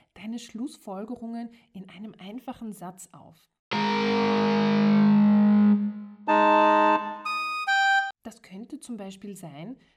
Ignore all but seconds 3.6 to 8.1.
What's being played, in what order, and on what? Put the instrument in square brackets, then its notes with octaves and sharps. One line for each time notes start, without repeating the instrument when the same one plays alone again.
[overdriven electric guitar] G#3 A#4
[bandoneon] G#3 D#4 A5
[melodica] D#6
G5